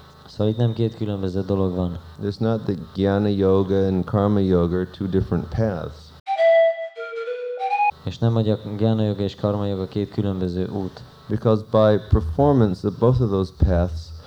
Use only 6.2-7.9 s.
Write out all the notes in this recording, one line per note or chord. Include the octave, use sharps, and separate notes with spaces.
G5
E5
A#4
A#4
B4
G5
G#5